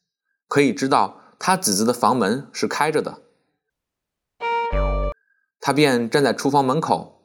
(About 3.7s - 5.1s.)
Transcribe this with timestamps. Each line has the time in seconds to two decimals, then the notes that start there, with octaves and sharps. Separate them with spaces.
4.41 A#4
4.72 G1 D5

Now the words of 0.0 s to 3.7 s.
可以知道他姊姊的房门是开着的，